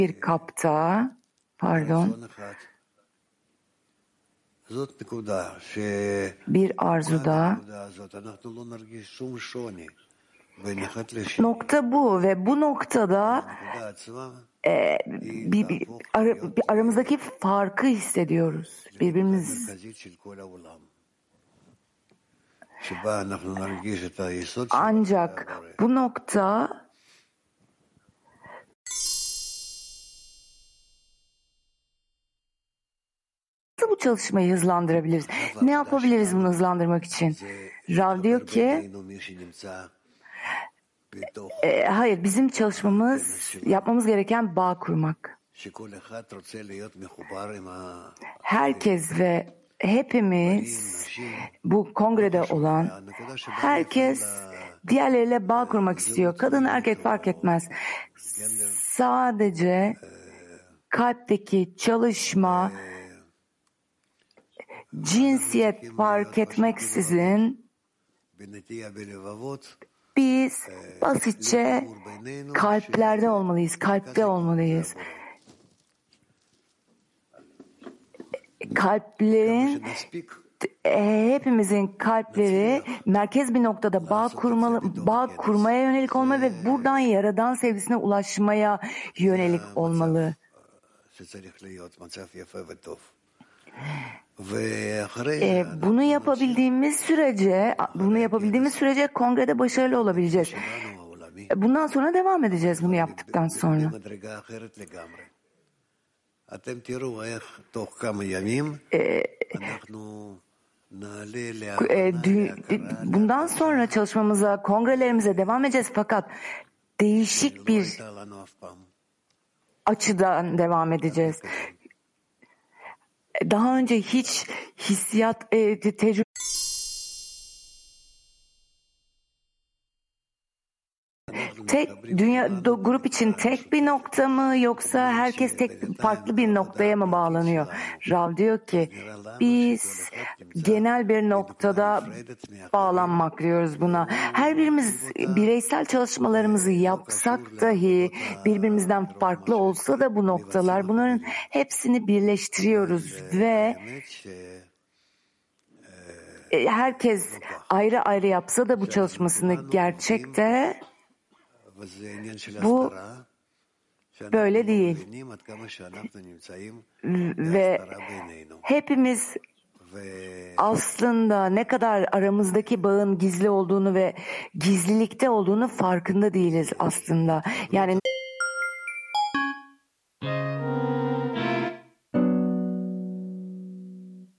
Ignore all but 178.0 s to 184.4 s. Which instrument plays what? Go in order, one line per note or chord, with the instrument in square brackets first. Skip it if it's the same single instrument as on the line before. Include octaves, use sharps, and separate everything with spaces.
[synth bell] C5
F6
C7
D7
G#5
C#4
[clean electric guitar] C#3 [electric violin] C5 D#5
[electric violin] B3 A#4 [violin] C4
[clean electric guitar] C3 A3 A#3 [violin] E4 F4
[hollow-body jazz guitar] F#3 B3 D4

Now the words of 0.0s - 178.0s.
bir kapta pardon bir arzuda nokta bu ve bu noktada e, bir, bir, bir aramızdaki farkı hissediyoruz birbirimiz ancak bu nokta çalışmayı hızlandırabiliriz? Ne yapabiliriz bunu hızlandırmak için? Rav diyor ki e, hayır bizim çalışmamız yapmamız gereken bağ kurmak. Herkes ve hepimiz bu kongrede olan herkes diğerleriyle bağ kurmak istiyor. Kadın erkek fark etmez. Sadece kalpteki çalışma, cinsiyet fark etmeksizin biz basitçe kalplerde olmalıyız, kalpte olmalıyız. Kalplerin e, hepimizin kalpleri merkez bir noktada bağ, kurmalı, bağ kurmaya yönelik olma ve buradan Yaradan sevgisine ulaşmaya yönelik olmalı. E, bunu yapabildiğimiz sürece, bunu yapabildiğimiz sürece kongrede başarılı olabileceğiz. Bundan sonra devam edeceğiz bunu yaptıktan sonra. Ee, e, e, bundan sonra çalışmamıza, kongrelerimize devam edeceğiz fakat değişik bir açıdan devam edeceğiz. Daha önce hiç hissiyat, e, te- tecrübe tek dünya do- grup için tek bir nokta mı yoksa herkes tek farklı bir noktaya mı bağlanıyor? Rav diyor ki biz genel bir noktada bağlanmak diyoruz buna. Her birimiz bireysel çalışmalarımızı yapsak dahi birbirimizden farklı olsa da bu noktalar bunların hepsini birleştiriyoruz ve e, herkes ayrı ayrı yapsa da bu çalışmasını gerçekte bu böyle değil. Ve hepimiz aslında ne kadar aramızdaki bağın gizli olduğunu ve gizlilikte olduğunu farkında değiliz aslında. Yani